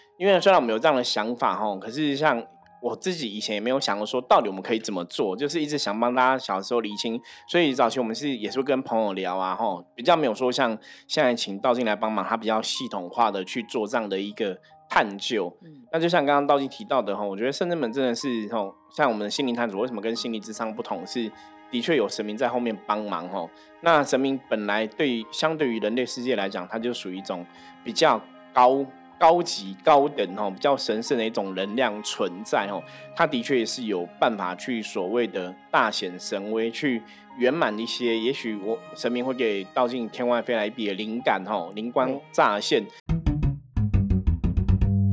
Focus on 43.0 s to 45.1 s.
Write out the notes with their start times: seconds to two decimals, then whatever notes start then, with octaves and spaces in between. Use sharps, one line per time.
43.09 E3
43.26 D3
43.43 C#3
43.77 G#2
43.94 G2
44.10 F#2
44.27 E2
44.44 F2
44.57 F#2
44.68 F#2
44.81 G2